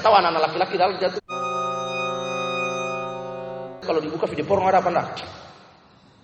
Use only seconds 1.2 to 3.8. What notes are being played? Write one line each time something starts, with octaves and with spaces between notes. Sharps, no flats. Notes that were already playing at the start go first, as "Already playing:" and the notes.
C3 F#3 D#6